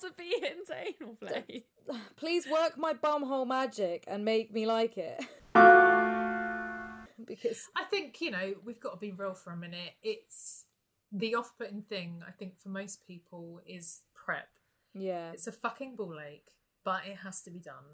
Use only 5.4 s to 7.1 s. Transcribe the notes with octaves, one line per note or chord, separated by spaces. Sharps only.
A3 F4 F#4 D6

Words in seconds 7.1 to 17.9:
because I think you know we've got to be real for a minute. It's the off-putting thing. I think for most people is prep. yeah It's a fucking ball ache, but it has to be done.